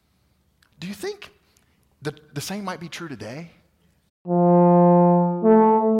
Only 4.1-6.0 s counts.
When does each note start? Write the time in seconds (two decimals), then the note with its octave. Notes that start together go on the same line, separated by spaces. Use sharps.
4.28 F3
5.43 A3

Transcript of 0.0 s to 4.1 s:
Do you think the, the same might be true today?